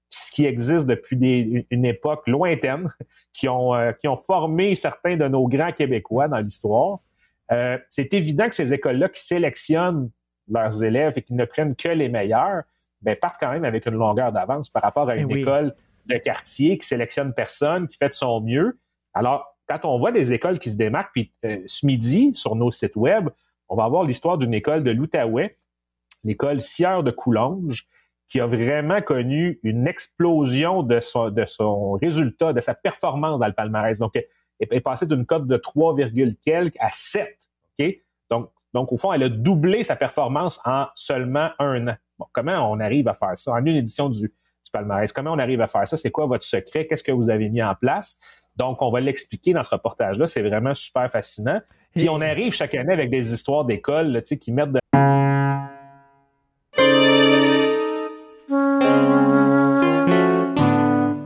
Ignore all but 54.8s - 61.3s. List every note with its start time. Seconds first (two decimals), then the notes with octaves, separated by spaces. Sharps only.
54.93 C#3
56.78 C#3 D#4 A4 C5 D5
58.49 C#4
58.81 C#3 G#3 C4
59.82 D#3 F4
60.07 F3 A3 F#4
60.56 A2 D3 B3 D4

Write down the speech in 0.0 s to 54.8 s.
qui existent depuis une époque lointaine, qui ont, euh, qui ont formé certains de nos grands Québécois dans l'histoire. Euh, c'est évident que ces écoles-là qui sélectionnent leurs élèves et qui ne prennent que les meilleurs, ben, partent quand même avec une longueur d'avance par rapport à une oui. école de quartier qui sélectionne personne, qui fait de son mieux. Alors, quand on voit des écoles qui se démarquent, puis euh, ce midi, sur nos sites web, on va avoir l'histoire d'une école de l'Outaouais, l'école Sieur de Coulonge, qui a vraiment connu une explosion de son, de son résultat, de sa performance dans le palmarès. Donc, elle est passée d'une cote de 3, quelques à 7. OK? Donc, au fond, elle a doublé sa performance en seulement un an. Bon, comment on arrive à faire ça? En une édition du, du palmarès, comment on arrive à faire ça? C'est quoi votre secret? Qu'est-ce que vous avez mis en place? Donc, on va l'expliquer dans ce reportage-là. C'est vraiment super fascinant. Puis, on arrive chaque année avec des histoires d'écoles là, tu sais, qui mettent de